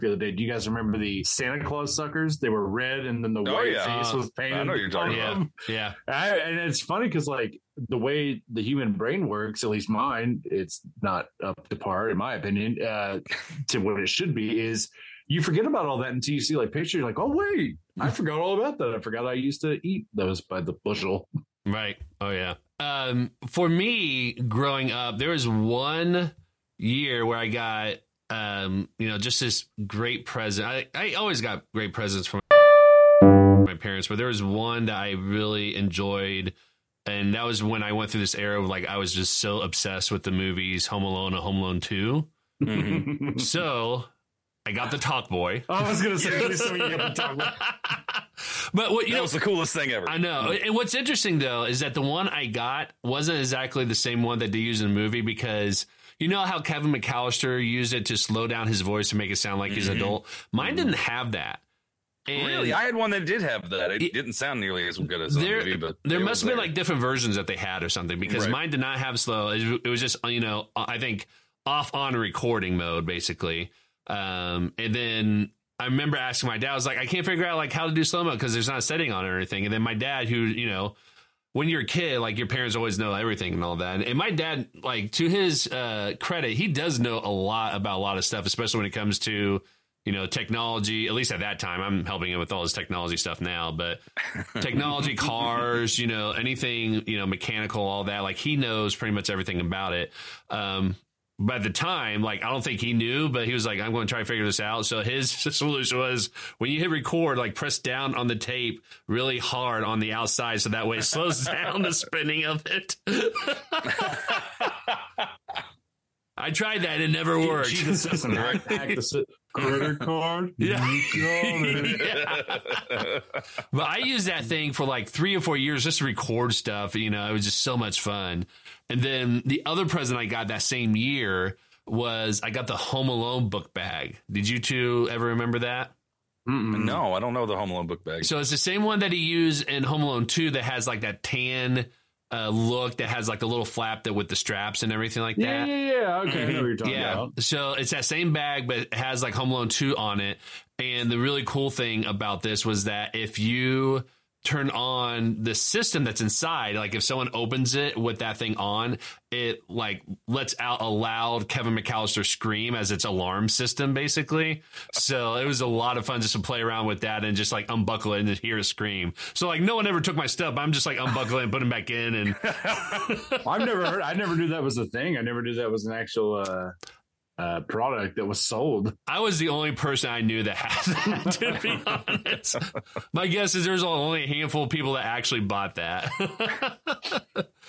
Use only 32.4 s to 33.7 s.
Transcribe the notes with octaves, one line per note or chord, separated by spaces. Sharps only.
D5
G2